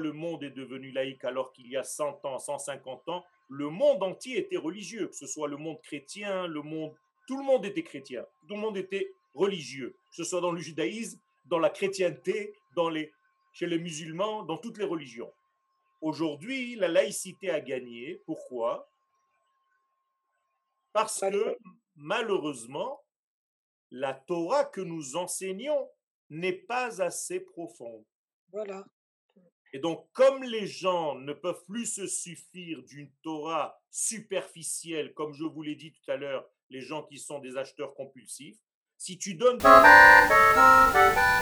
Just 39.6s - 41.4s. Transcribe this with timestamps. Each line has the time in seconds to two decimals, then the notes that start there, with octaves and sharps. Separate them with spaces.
39.64 C4 C#4 G#4 C#5 E5
39.84 D4 B4 C5 G5 A5 A#5
40.30 A4 C#5 D#5
40.56 C4 A#4 E6
40.94 G4 A4 D5 F#5
41.16 B4 G5 A5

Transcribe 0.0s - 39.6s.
le monde est devenu laïque alors qu'il y a 100 ans, 150 ans, le monde entier était religieux, que ce soit le monde chrétien, le monde... Tout le monde était chrétien, tout le monde était religieux, que ce soit dans le judaïsme, dans la chrétienté, dans les... chez les musulmans, dans toutes les religions. Aujourd'hui, la laïcité a gagné. Pourquoi? Parce que malheureusement, la Torah que nous enseignons n'est pas assez profonde. Voilà. Et donc, comme les gens ne peuvent plus se suffire d'une Torah superficielle, comme je vous l'ai dit tout à l'heure, les gens qui sont des acheteurs compulsifs, si tu donnes